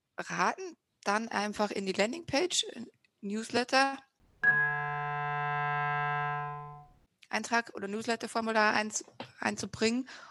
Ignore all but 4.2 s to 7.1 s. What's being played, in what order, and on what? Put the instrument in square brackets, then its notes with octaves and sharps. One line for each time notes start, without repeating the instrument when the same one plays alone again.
[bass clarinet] D3 [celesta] G#6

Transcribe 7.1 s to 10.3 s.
Eintrag oder Newsletter-Formular einzubringen